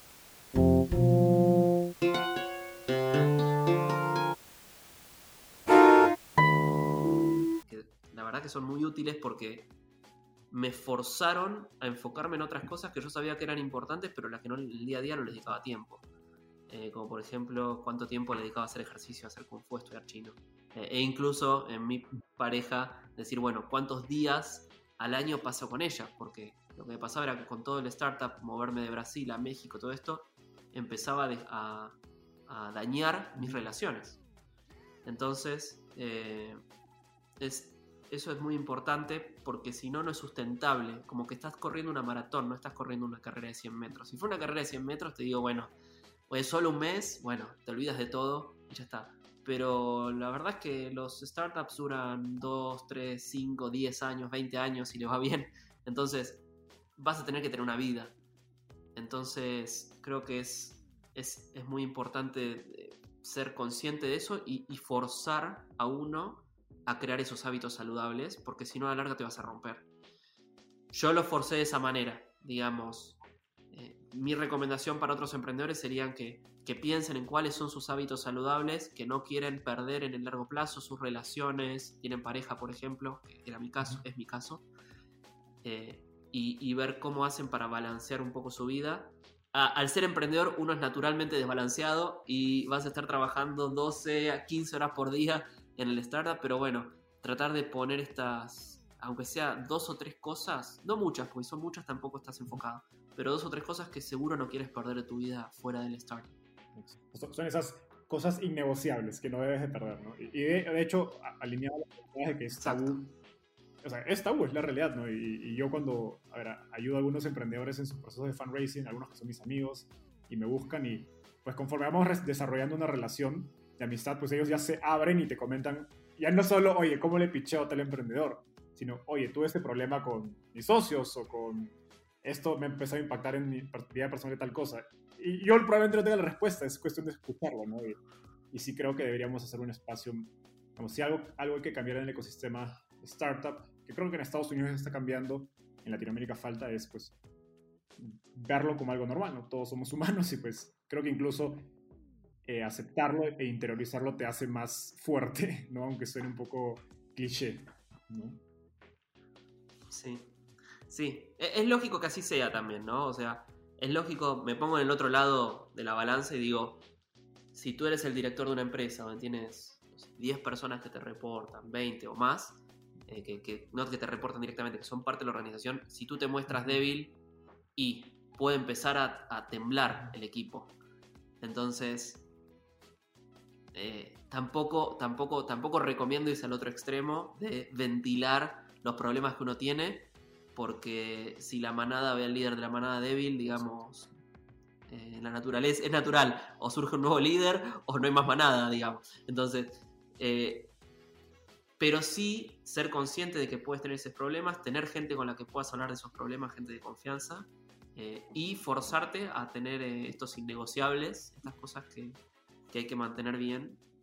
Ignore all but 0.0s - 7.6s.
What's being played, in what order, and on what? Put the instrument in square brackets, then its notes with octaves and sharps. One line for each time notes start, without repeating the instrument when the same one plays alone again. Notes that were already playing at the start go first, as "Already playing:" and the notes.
[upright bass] F2 [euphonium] C3
[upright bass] B2 F#3 [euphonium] F3
[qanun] F3
F#5
C#5
C3
D3
D4
F3
A#4
G#5
[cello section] D#4 F4 [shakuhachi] F#4 [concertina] A4 A#4
[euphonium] D2 [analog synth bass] D#3 [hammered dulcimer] B5
[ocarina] E4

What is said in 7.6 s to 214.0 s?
que la verdad que son muy útiles porque me forzaron a enfocarme en otras cosas que yo sabía que eran importantes, pero las que no, el día a día no les dedicaba tiempo. Eh, como por ejemplo cuánto tiempo le dedicaba a hacer ejercicio, a hacer kung fu, a estudiar chino. Eh, e incluso en mi pareja decir, bueno, cuántos días al año paso con ella, porque lo que me pasaba era que con todo el startup, moverme de Brasil a México, todo esto, empezaba a, dañar mis relaciones. Entonces, eh, es, eso es muy importante porque si no, no es sustentable. Como que estás corriendo una maratón, no estás corriendo una carrera de 100 metros. Si fue una carrera de 100 metros, te digo, bueno, pues solo un mes, bueno, te olvidas de todo y ya está. Pero la verdad es que los startups duran 2, 3, 5, 10 años, 20 años y les va bien. Entonces vas a tener que tener una vida. Entonces creo que es, es, muy importante eh, ser consciente de eso y, y, forzar a uno a crear esos hábitos saludables, porque si no a la larga te vas a romper. Yo lo forcé de esa manera, digamos, eh, mi recomendación para otros emprendedores sería que, piensen en cuáles son sus hábitos saludables, que no quieren perder en el largo plazo sus relaciones, tienen pareja, por ejemplo, que era mi caso, es mi caso, eh, y, ver cómo hacen para balancear un poco su vida. Al ser emprendedor, uno es naturalmente desbalanceado y vas a estar trabajando 12 a 15 horas por día en el startup, pero bueno, tratar de poner estas aunque sea dos o tres cosas, no muchas, porque son muchas tampoco estás enfocado, pero dos o tres cosas que seguro no quieres perder de tu vida fuera del startup. Son esas cosas innegociables que no debes de perder, ¿no? Y de, hecho, alineado a de que es tabú, o sea, es tabú, es la realidad, ¿no? Y, yo cuando, a ver, ayudo a algunos emprendedores en su proceso de fundraising, algunos que son mis amigos, y me buscan y pues conforme vamos desarrollando una relación de amistad, pues ellos ya se abren y te comentan, ya no solo, oye, ¿cómo le picheo a tal emprendedor? sino, oye, tuve este problema con mis socios o con esto me empezó a impactar en mi vida personal de tal cosa. Y yo probablemente no tenga la respuesta, es cuestión de escucharlo, ¿no? Y, sí creo que deberíamos hacer un espacio, como si algo, algo hay que cambiar en el ecosistema startup, que creo que en Estados Unidos está cambiando, en Latinoamérica falta, es pues verlo como algo normal, ¿no? Todos somos humanos y pues creo que incluso eh, aceptarlo e interiorizarlo te hace más fuerte, ¿no? Aunque suene un poco cliché. Sí. Sí, e, es lógico que así sea también, ¿no? O sea, es lógico, me pongo en el otro lado de la balanza y digo, si tú eres el director de una empresa donde tienes 10 personas que te reportan, 20 o más, eh, que, no que te reportan directamente, que son parte de la organización, si tú te muestras débil y puede empezar a, temblar el equipo. Entonces, eh, tampoco, tampoco, tampoco recomiendo irse al otro extremo de ventilar los problemas que uno tiene, porque si la manada ve al líder de la manada débil, digamos, en eh, la naturaleza es natural, o surge un nuevo líder o no hay más manada, digamos. Entonces, eh, pero sí ser consciente de que puedes tener esos problemas, tener gente con la que puedas hablar de esos problemas, gente de confianza, eh, y forzarte a tener estos innegociables, estas cosas que, que hay que mantener bien,